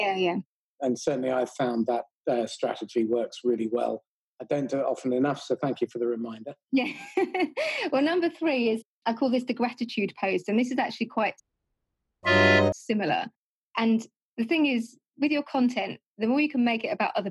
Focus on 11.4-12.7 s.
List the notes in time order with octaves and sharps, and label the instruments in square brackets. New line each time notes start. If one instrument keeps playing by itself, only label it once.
[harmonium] G2 F#3 D#5 [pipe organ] F4 E5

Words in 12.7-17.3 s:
similar. And the thing is, with your content, the more you can make it about other